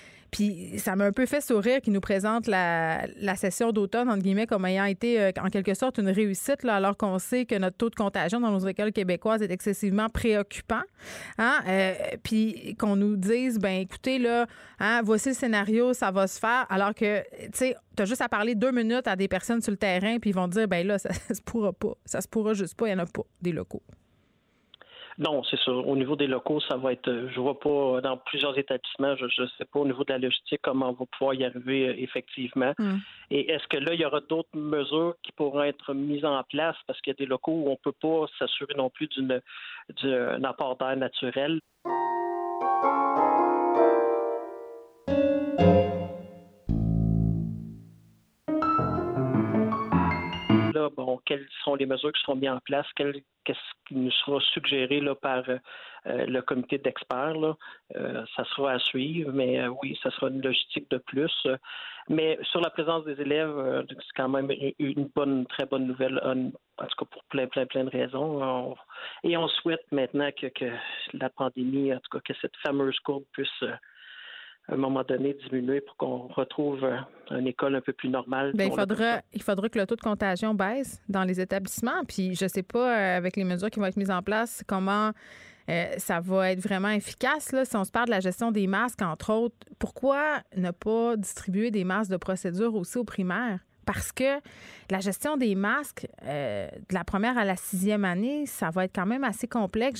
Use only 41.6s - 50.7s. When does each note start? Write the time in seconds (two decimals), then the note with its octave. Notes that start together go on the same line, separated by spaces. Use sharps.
41.85 F4 G4 A#5
42.61 C#5 G5
42.82 C#4 A4 C5 C#6
43.16 D#4 G#4 A4 B4
43.38 F4
43.74 E4 G4 A#4 D5
45.08 C#4 D4
45.58 G2 F3 G#4 C5 F5
46.69 A1
48.48 D#4
48.62 E6
48.78 F1
48.97 F4
49.16 C3
49.34 A2
49.54 A3
49.72 C#6
49.92 F2
50.11 C7
50.33 F7
50.50 A2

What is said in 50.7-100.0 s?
Là. Bon, quelles sont les mesures qui seront mises en place? Quelles- Qu'est-ce qui nous sera suggéré là, par euh, euh, le comité d'experts? Euh, ça sera à suivre, mais oui, ça sera une logistique de plus. Mais sur la présence des élèves, c'est quand même une- bonne, très bonne nouvelle, en tout cas pour plein, plein, plein de raisons. On- et on souhaite maintenant que, que la pandémie, en tout cas, que cette fameuse courbe puisse à un moment donné diminuer pour qu'on retrouve euh, une école un peu plus normale. Ben, il faudra, il faudra que le taux de contagion baisse dans les établissements. Puis je sais pas, euh, avec les mesures qui vont être mises en place, comment euh, ça va être vraiment efficace. Là, si on se parle de la gestion des masques, entre autres, pourquoi ne pas distribuer des masques de procédure aussi aux primaires? Parce que la gestion des masques, euh, de la première à la sixième année, ça va être quand même assez complexe.